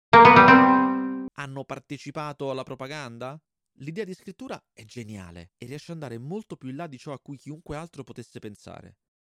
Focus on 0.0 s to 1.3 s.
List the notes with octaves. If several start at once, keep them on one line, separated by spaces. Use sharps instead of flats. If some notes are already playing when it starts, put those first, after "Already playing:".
A#3
B3
G3
C4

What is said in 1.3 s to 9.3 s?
Hanno partecipato alla propaganda? L'idea di scrittura è geniale e riesce ad andare molto più in là di ciò a cui chiunque altro potesse pensare.